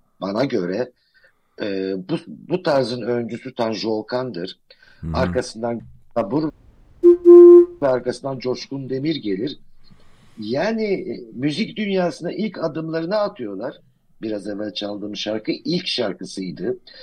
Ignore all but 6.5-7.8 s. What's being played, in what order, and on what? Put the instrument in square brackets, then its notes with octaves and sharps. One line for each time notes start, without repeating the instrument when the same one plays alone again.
[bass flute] F4
F4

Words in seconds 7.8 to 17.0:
ve arkasından Coşkun Demir gelir. Yani e, müzik dünyasına ilk adımlarını atıyorlar biraz evvel çaldığım şarkı ilk şarkısıydı.